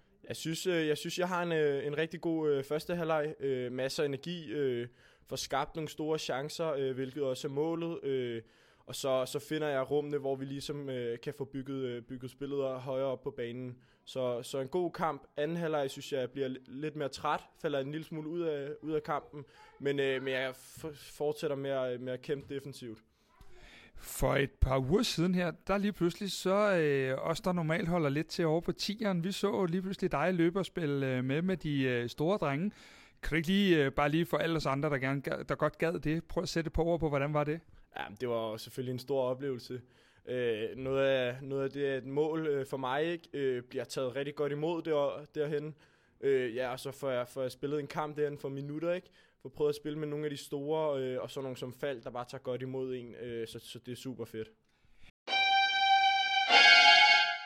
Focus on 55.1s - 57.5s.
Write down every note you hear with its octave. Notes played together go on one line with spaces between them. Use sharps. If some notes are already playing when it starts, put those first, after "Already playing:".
G5
F5 F#5 G#5 G6 C#7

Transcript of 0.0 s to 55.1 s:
Jeg synes, øh, jeg synes, jeg har en, øh, en rigtig god øh, første halvleg. Øh, masser af energi. Øh, får skabt nogle store chancer, øh, hvilket også er målet. Øh, og så, så finder jeg rummene, hvor vi ligesom øh, kan få bygget, øh, bygget spillet højere op på banen. Så, så en god kamp. Anden halvleg synes jeg, jeg bliver lidt mere træt. Falder en lille smule ud af, ud af kampen. Men, øh, men jeg fortsætter med at, med at kæmpe defensivt. For et par uger siden her, der lige pludselig så øh, os, der normalt holder lidt til over på tieren, vi så lige pludselig dig løbe og spille øh, med med de øh, store drenge. Kan du ikke lige, øh, bare lige for alle os andre, der, gerne, der godt gad det, prøve at sætte på over på, hvordan var det? Ja, det var selvfølgelig en stor oplevelse. Øh, noget, af, noget af det, et mål øh, for mig ikke, øh, bliver taget rigtig godt imod der, derhen. Øh, ja, og så får jeg, får jeg spillet en kamp derhen for minutter, ikke? For prøvet at spille med nogle af de store, øh, og så nogle som Fald, der bare tager godt imod en, øh, så, så det er super fedt.